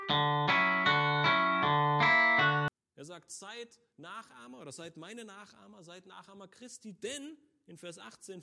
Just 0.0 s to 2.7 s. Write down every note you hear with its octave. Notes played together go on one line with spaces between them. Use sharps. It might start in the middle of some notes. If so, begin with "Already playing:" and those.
Already playing: G4
D3
F#3 C#4 E4
D3 F#4
F#3 C#4 E4
D3
A#3 E4
D3 F#4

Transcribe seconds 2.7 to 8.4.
Er sagt, seid Nachahmer oder seid meine Nachahmer, seid Nachahmer Christi, denn in Vers 18